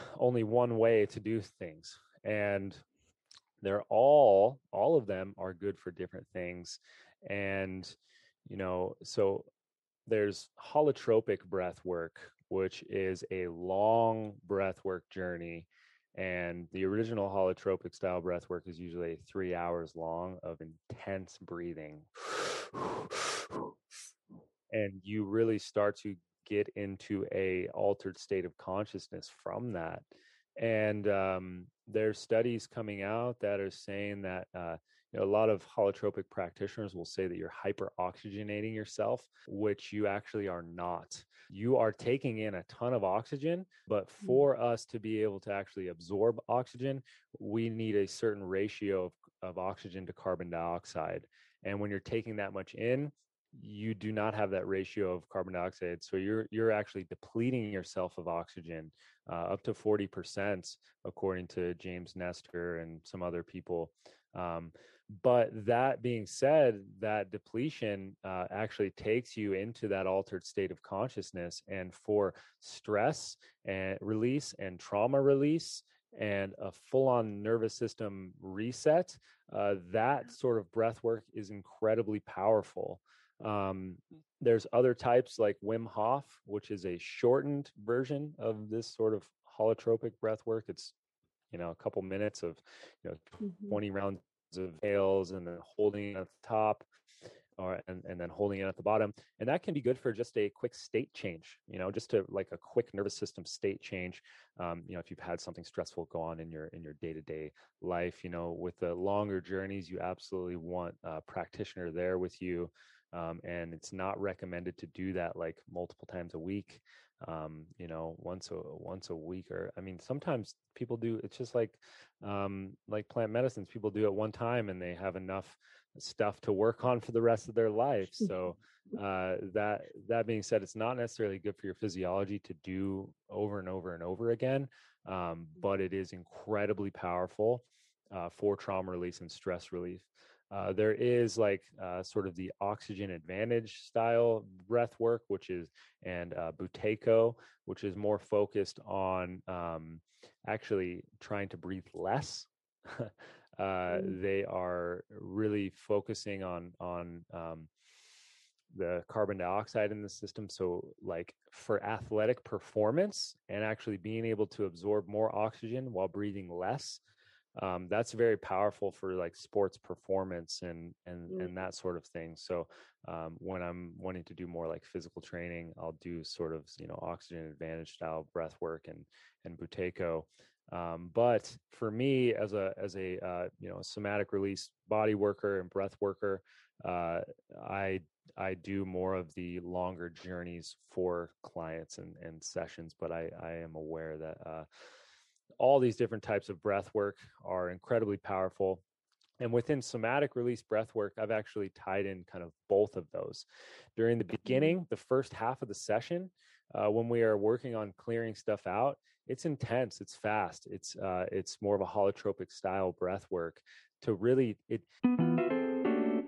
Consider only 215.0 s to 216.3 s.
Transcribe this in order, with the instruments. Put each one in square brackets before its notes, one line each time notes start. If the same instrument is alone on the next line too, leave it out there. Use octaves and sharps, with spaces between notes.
[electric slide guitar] B3
E3 B3 F4
F4 F#4 B4 E5
C4 G#4 A4 C5
A3 A#3 C#4 D4 F#4 G4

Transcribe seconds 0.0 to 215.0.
only one way to do things and they're all all of them are good for different things and you know so there's holotropic breath work which is a long breath work journey. And the original holotropic style breath work is usually three hours long of intense breathing. and you really start to get into a altered state of consciousness from that and um, there's studies coming out that are saying that uh, you know, a lot of holotropic practitioners will say that you're hyper oxygenating yourself, which you actually are not. You are taking in a ton of oxygen, but hmm. for us to be able to actually absorb oxygen, we need a certain ratio of, of oxygen to carbon dioxide. And when you're taking that much in, you do not have that ratio of carbon dioxide so you're you're actually depleting yourself of oxygen uh, up to 40% according to james nestor and some other people um, but that being said that depletion uh, actually takes you into that altered state of consciousness and for stress and release and trauma release and a full on nervous system reset, uh, that sort of breath work is incredibly powerful. Um, there's other types like Wim Hof, which is a shortened version of this sort of holotropic breath work. It's, you know, a couple minutes of, you know, mm-hmm. 20 rounds of tails and then holding it at the top or and, and then holding it at the bottom and that can be good for just a quick state change you know just to like a quick nervous system state change um, you know if you've had something stressful go on in your in your day-to-day life you know with the longer journeys you absolutely want a practitioner there with you um, and it's not recommended to do that like multiple times a week um, you know once a once a week or i mean sometimes people do it's just like um, like plant medicines people do it one time and they have enough stuff to work on for the rest of their life. So uh, that that being said it's not necessarily good for your physiology to do over and over and over again um, but it is incredibly powerful uh, for trauma release and stress relief uh, there is like uh, sort of the oxygen advantage style breath work, which is and uh, Buteyko, which is more focused on um, actually trying to breathe less. Uh, mm. They are really focusing on on um, the carbon dioxide in the system. So, like for athletic performance and actually being able to absorb more oxygen while breathing less, um, that's very powerful for like sports performance and and mm. and that sort of thing so um, when i'm wanting to do more like physical training i'll do sort of you know oxygen advantage style breath work and and Buteyko um, but for me as a as a uh, you know somatic release body worker and breath worker uh, i i do more of the longer journeys for clients and and sessions but i i am aware that uh, all these different types of breath work are incredibly powerful. And within somatic release breath work, I've actually tied in kind of both of those. During the beginning, the first half of the session, uh, when we are working on clearing stuff out, it's intense, it's fast, it's uh, it's more of a holotropic style breath work. To really, it